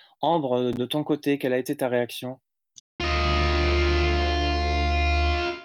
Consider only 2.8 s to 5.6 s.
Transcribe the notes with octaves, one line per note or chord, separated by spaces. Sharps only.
D2 F4 D#5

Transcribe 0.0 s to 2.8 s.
Ambre, de ton côté, quelle a été ta réaction?